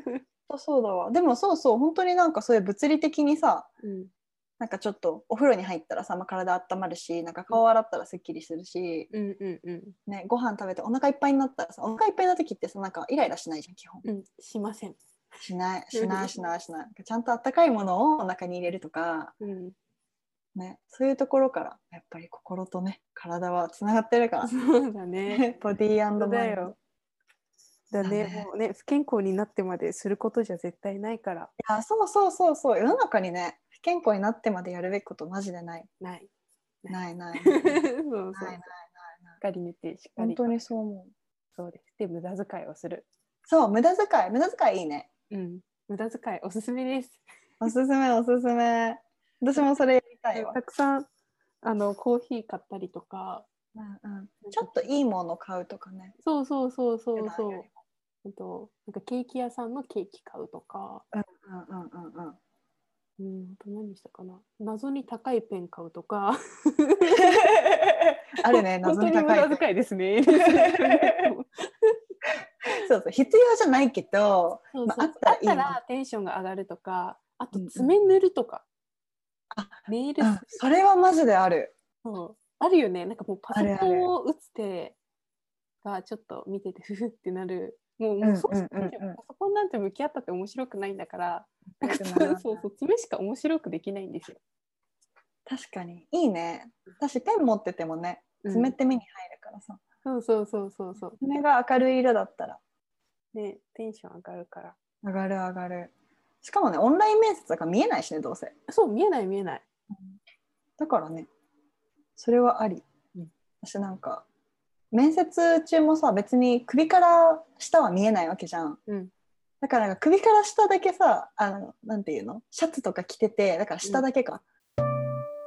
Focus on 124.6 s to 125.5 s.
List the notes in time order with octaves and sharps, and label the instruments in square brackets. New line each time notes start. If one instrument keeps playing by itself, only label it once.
[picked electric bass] C3 A#3 C4 [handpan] D5